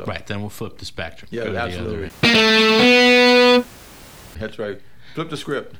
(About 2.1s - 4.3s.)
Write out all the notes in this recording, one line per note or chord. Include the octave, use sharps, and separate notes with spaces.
A#3
A3
B3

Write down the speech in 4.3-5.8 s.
That's right. Flip the script.